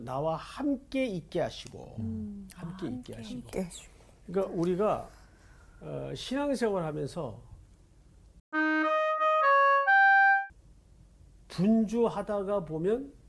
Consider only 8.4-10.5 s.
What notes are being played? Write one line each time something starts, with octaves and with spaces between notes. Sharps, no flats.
D#4
D#5
D#5
C#5
G5